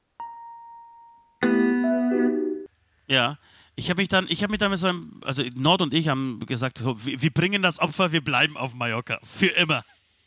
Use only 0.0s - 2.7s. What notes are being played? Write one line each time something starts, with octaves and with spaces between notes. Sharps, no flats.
A#5
A3 B3 E4 G4
E5
D#4 F#4 G4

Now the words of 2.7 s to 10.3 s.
Ja. Ich habe mich dann, ich habe mich dann mit so einem, also Nord und ich haben gesagt, wir, wir bringen das Opfer, wir bleiben auf Mallorca. Für immer.